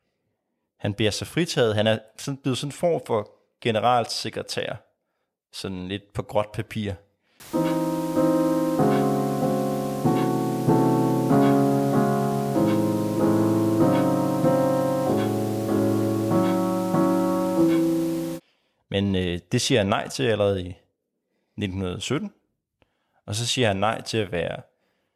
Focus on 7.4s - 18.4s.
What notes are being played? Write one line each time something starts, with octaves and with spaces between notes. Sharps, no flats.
E3 C4 D#4
E3 C4 D#4
C#3 G#3 C4 F#4
C#3 G#3 C4 F#4
C3 E3 A3 C#4 F#4
C3 E3 A3 C#4 F#4
C#3 G#3 C#4 F#4
C#3 G#3 C#4 F#4
A2 E3 G#3 C4 D#4
A2 E3 G#3 C4 D#4
C#3 F#3 C4 D#4
C#3 F#3 C4 D#4
A2 G#3 C#4 F#4
A2 G#3 C#4 F#4
F#3 C#4 E4
F#3 C#4 E4
E3 C4 E4